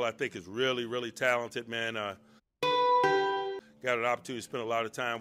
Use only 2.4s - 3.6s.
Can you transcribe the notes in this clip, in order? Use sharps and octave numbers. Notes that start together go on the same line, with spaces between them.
B4
G4